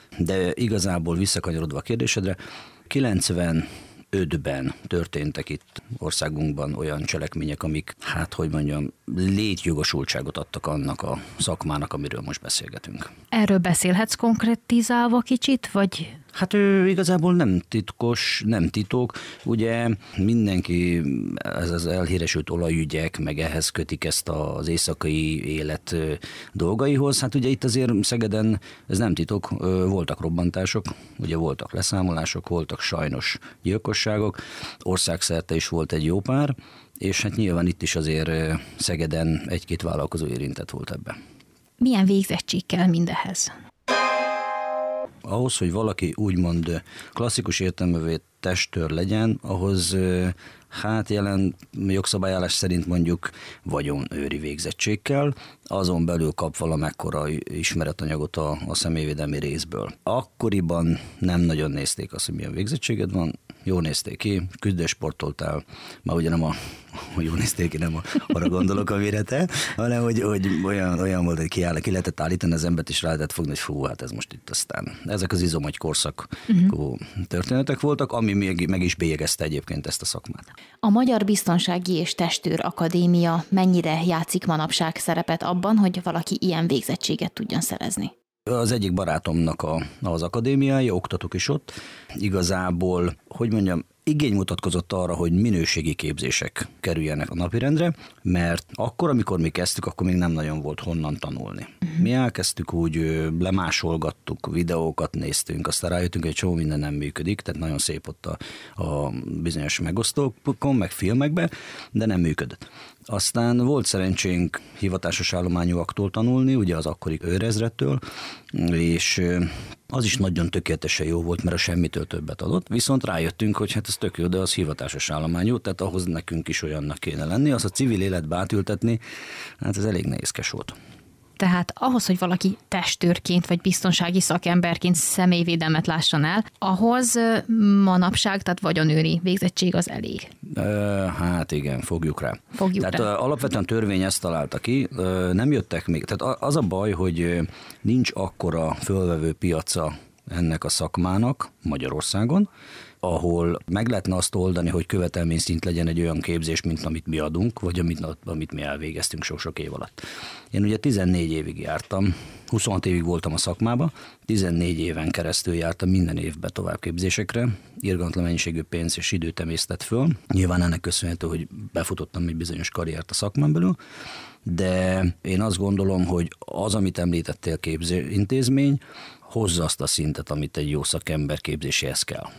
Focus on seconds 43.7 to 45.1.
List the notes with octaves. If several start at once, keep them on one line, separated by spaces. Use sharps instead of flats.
C4 C5 D#5 G#5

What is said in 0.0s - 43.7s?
de igazából visszakanyarodva a kérdésedre, 90 2005-ben történtek itt országunkban olyan cselekmények, amik, hát hogy mondjam, létjogosultságot adtak annak a szakmának, amiről most beszélgetünk. Erről beszélhetsz konkrétizálva kicsit, vagy Hát ő igazából nem titkos, nem titok. Ugye mindenki, ez az elhíresült olajügyek, meg ehhez kötik ezt az éjszakai élet dolgaihoz. Hát ugye itt azért Szegeden ez nem titok, voltak robbantások, ugye voltak leszámolások, voltak sajnos gyilkosságok, országszerte is volt egy jó pár, és hát nyilván itt is azért Szegeden egy-két vállalkozó érintett volt ebben. Milyen végzettség kell mindehez?